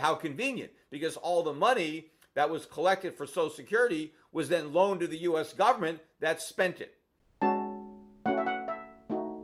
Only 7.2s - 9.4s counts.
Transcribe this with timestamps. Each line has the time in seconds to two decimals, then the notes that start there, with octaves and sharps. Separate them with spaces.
7.42 G#3 C#4 F#4 A5
8.26 A3 C#4 F#4 F#5
8.38 E5
8.46 F#5
8.68 E5
9.10 A3 D#4 F#4